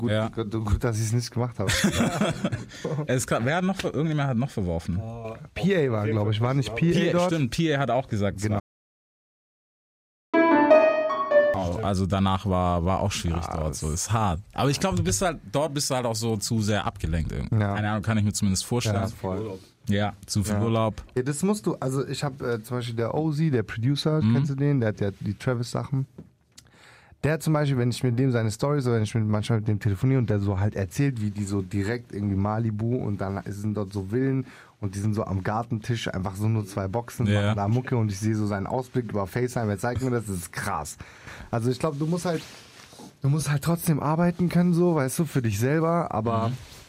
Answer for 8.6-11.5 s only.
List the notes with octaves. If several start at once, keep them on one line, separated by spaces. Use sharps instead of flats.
E4
D4
D#5
C#6
D5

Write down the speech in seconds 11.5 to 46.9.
auch, also danach war, war auch schwierig dort, so, ist hart. Aber ich glaube, du bist halt, dort bist du halt auch so zu sehr abgelenkt irgendwie. Ja. Keine Ahnung, kann ich mir zumindest vorstellen. Ja, voll. Ja, zu viel Urlaub. Ja, das musst du, also ich habe äh, zum Beispiel der Ozzy, der Producer, kennst du den? Der hat ja die Travis-Sachen. Der zum Beispiel, wenn ich mit dem seine Stories oder wenn ich mit, manchmal mit dem telefoniere und der so halt erzählt, wie die so direkt irgendwie Malibu und dann sind dort so Villen und die sind so am Gartentisch, einfach so nur zwei Boxen, Ja. machen da Mucke und ich sehe so seinen Ausblick über FaceTime, er zeigt mir das, das ist krass. Also ich glaube, du musst halt, du musst halt trotzdem arbeiten können, so, weißt du, für dich selber, aber